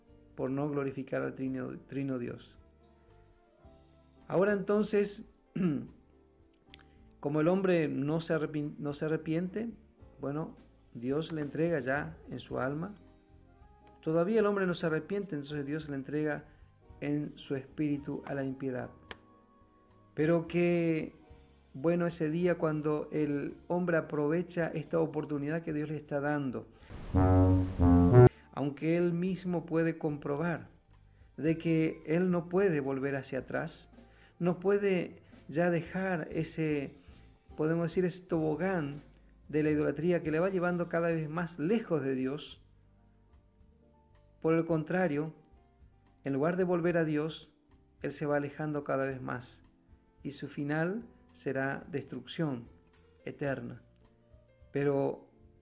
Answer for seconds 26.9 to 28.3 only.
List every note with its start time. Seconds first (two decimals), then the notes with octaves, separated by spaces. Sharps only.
27.14 F#2
27.79 F2
28.11 B2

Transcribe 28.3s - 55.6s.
aunque él mismo puede comprobar de que él no puede volver hacia atrás, no puede ya dejar ese, podemos decir, ese tobogán de la idolatría que le va llevando cada vez más lejos de Dios. Por el contrario, en lugar de volver a Dios, Él se va alejando cada vez más y su final será destrucción eterna. Pero